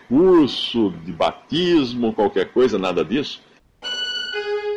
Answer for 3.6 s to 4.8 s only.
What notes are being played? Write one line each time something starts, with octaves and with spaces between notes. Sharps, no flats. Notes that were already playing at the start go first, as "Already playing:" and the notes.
F#6
G#4